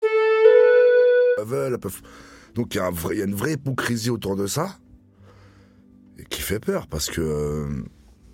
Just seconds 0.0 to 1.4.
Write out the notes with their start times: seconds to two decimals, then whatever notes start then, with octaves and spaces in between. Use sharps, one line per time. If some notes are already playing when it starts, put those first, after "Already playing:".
0.02 A4
0.45 B4